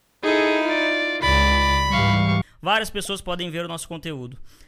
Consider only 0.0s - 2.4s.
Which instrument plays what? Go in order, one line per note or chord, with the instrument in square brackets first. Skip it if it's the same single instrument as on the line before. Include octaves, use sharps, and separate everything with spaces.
[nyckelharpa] D#4 E4 [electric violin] G#4 A4
[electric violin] F4 D5
[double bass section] C#2 [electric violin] D5 [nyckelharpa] B5
[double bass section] G#2 E3 G3 [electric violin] F5 C#6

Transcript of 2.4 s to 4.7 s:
várias pessoas podem ver o nosso conteúdo.